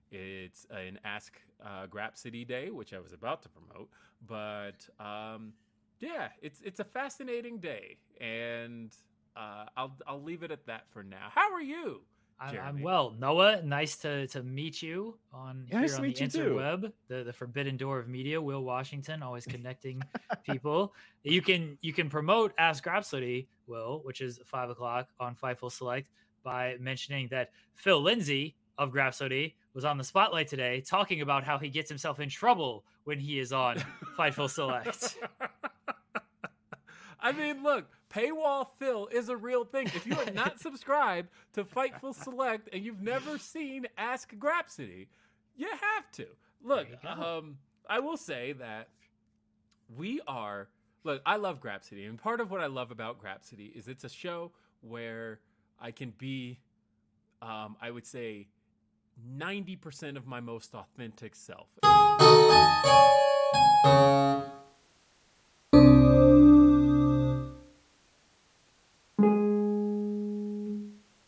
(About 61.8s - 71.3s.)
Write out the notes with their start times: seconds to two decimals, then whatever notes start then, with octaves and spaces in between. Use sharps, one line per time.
61.83 G#4
62.19 D#4 F#4 A4 D#5 A5
62.49 D#5 G#5 A5
62.84 C#5 D5 G#5
63.54 G#5
63.84 C#3
65.73 C2 C3 D4 C5 D6 D#6
69.19 G#3 G#4